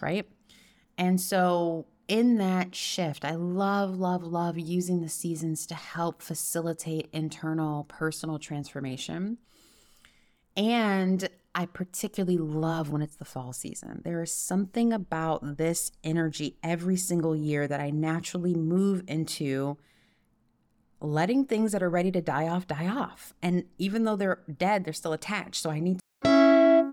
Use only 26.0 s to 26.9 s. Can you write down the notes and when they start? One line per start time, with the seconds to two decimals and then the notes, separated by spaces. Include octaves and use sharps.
26.25 C#4 E4 E5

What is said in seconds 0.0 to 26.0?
right? And so in that shift, I love, love, love using the seasons to help facilitate internal personal transformation. And I particularly love when it's the fall season. There is something about this energy every single year that I naturally move into letting things that are ready to die off die off. And even though they're dead, they're still attached. So I need